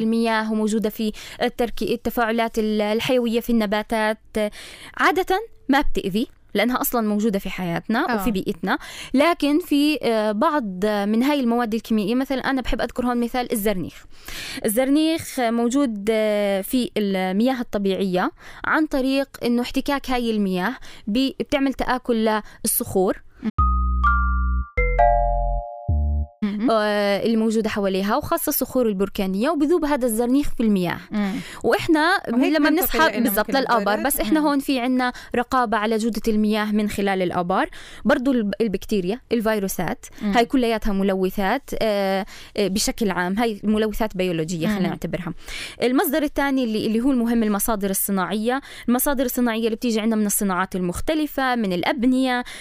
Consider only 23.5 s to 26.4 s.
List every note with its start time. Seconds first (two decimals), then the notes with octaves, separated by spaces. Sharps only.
23.58 B1 D#6
24.04 D6 F6
24.77 F1 B4 C7
24.99 D5 F5 G#5
25.89 D2